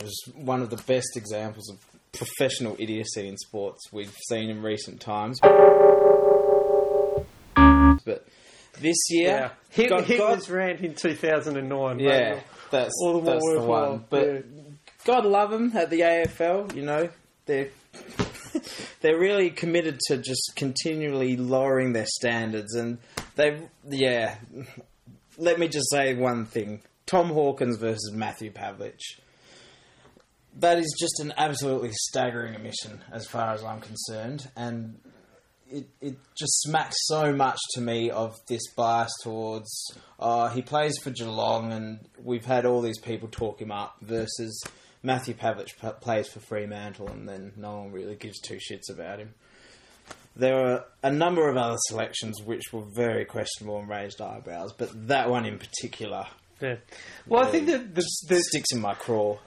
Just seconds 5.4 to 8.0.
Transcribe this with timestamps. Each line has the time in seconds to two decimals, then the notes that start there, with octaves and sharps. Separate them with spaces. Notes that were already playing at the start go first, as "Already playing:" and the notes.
5.43 G4 G#4 C#5 D5 G5 A5
7.56 D2 C#4 A#5 D6 G#6